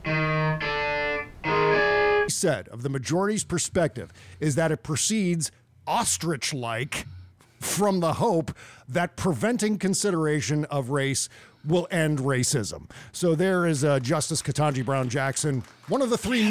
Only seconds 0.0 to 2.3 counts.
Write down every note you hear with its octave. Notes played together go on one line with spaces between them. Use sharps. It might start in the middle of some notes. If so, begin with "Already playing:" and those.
D#3
D4 A4
D#3 G#3
G#4 D5